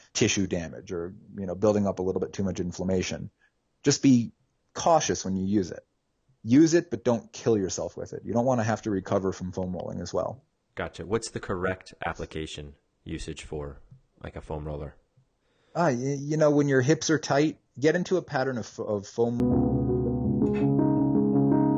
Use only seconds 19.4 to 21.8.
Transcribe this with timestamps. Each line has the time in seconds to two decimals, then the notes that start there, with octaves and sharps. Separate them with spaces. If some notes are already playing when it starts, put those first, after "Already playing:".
Already playing: C#2 B2 B3 F#4
19.51 C#2
19.69 B2
19.88 F#4
20.06 B3
20.24 C#2
20.42 G#3
20.60 C#3
20.78 D#4
20.97 C#3
21.15 G#3
21.33 C#3
21.51 D#4